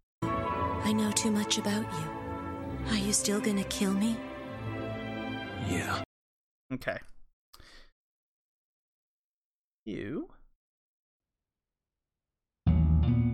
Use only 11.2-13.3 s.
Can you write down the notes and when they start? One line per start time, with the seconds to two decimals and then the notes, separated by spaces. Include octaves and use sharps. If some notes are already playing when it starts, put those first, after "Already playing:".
12.66 A1 D#2 F#3
13.07 A#2 B3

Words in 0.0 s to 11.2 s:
I know too much about you. Are you still gonna kill me? Yeah. Okay. You.